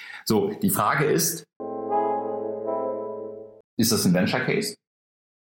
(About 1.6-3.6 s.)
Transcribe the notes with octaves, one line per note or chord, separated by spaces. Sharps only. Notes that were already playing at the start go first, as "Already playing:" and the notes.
Already playing: A2 G#3 C4
E4 G#4
C4 E4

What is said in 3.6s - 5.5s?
ist das ein Venture Case?